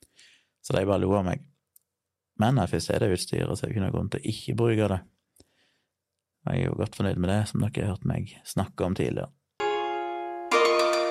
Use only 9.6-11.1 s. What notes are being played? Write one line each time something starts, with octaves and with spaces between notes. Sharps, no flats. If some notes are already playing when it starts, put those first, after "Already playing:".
Already playing: F4 G#4 C#5
F4 A#4 D#5 D6
C#6
D6
D6